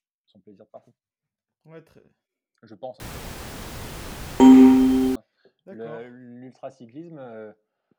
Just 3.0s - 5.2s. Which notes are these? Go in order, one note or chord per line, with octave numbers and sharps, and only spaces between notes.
C4 G4